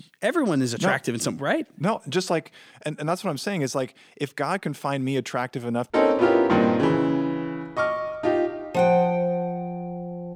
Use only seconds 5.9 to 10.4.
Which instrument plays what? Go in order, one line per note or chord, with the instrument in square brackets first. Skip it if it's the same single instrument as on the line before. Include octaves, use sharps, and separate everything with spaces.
[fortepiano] C4 C#4 D#4 A4 A#4
B3 C#4 E4 F4 G4 A#4
G2 A#2 D#3 C4
C#3 E3
D#5 C#6 D6 F6
D#4 F4 G4
[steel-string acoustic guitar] F3 F#5 G5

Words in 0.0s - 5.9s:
everyone is attractive no, in some, right? No, just like, and, and that's what I'm saying is like, if God can find me attractive enough